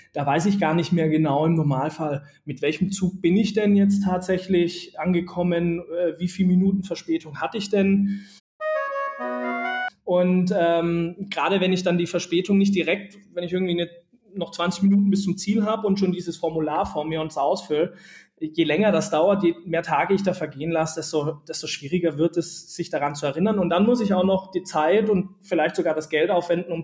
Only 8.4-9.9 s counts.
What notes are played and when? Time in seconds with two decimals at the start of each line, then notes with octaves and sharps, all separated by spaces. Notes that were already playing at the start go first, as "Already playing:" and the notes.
8.61 D#5
8.75 C#5
8.91 C#5
9.20 B3 F#4 D#5
9.43 F5
9.64 F#5